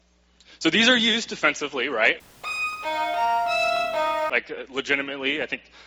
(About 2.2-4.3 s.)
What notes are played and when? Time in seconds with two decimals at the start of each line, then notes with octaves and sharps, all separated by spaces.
2.44 D#6
2.83 D#4 F5
3.15 A#5
3.48 E5 E6
3.93 D#4 D#5